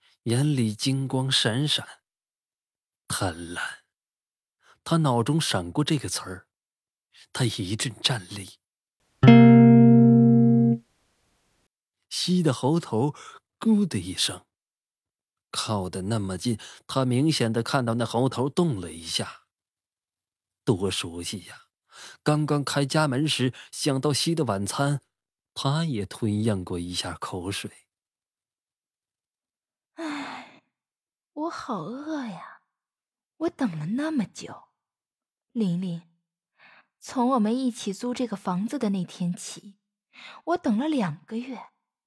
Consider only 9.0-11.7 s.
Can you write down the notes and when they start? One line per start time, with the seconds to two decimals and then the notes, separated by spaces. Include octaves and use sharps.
9.23 C3 A#3